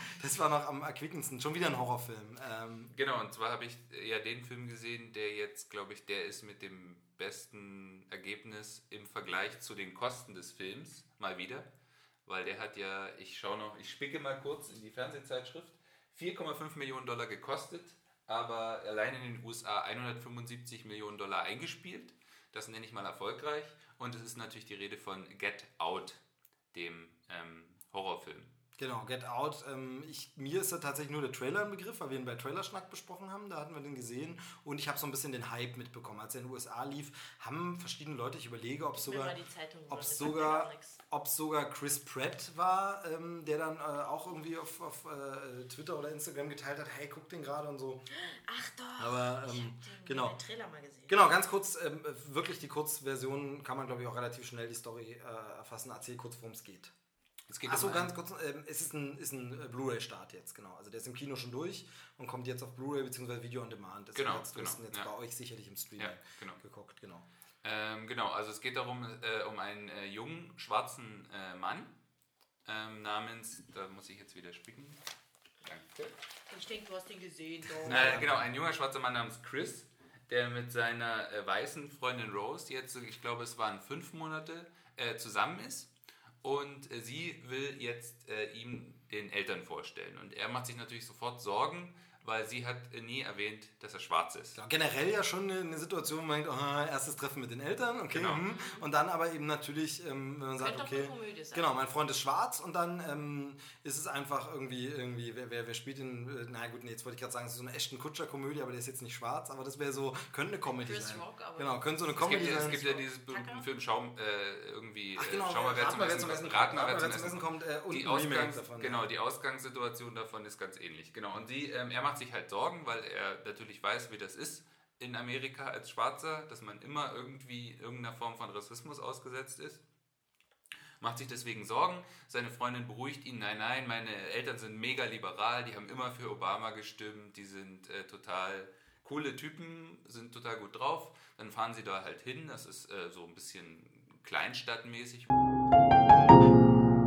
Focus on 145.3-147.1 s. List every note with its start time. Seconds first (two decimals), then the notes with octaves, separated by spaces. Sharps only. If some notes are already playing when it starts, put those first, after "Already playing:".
Already playing: C2 G#5
145.72 F5
145.91 G5
146.09 G#5
146.29 C2 A#2 F3 G#3 A#5